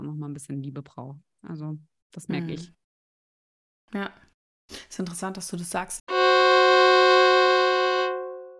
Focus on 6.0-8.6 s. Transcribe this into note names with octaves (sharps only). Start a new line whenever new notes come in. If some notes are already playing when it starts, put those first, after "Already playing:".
F#4 C5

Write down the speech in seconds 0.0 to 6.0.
noch mal ein bisschen Liebe braucht. Also das merke mhm. ich. Ja. Ist interessant, dass du das sagst.